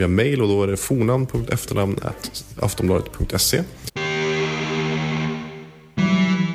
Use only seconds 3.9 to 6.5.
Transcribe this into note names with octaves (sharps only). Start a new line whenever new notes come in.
D#2 G4
E3 F#3 G3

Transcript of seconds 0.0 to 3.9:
via mail och då är det fornamn.efternamn.aftonbladet.se